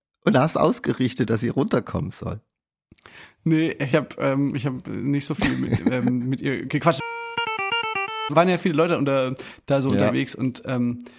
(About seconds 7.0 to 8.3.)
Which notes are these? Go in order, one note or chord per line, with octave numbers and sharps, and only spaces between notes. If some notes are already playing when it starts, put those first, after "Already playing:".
Already playing: A#4
A#4
A4
G4
A#4
A4
G4
A4